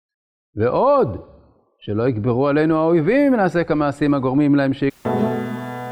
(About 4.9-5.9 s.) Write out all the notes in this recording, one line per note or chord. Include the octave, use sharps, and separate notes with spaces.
B2 A3
G#3
A3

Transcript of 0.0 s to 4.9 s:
ועוד, שלא יגברו עלינו האויבים ונעשה כמעשים הגורמים להם